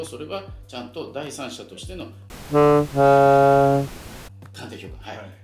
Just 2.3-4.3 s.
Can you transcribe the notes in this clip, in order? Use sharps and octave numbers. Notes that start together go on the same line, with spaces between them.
D3
C#3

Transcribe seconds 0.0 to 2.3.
それはちゃんと第三者としての